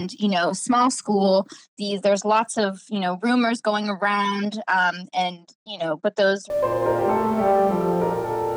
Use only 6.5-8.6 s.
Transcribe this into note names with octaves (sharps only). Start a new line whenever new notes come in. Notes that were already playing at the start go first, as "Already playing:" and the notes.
Already playing: D5
A#2 C5
A#4
G4
A3 A4
G3 G4
F3 A4
A#2 A#4
A4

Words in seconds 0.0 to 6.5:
and you know, small school. These there's lots of you know rumors going around, um, and you know, but those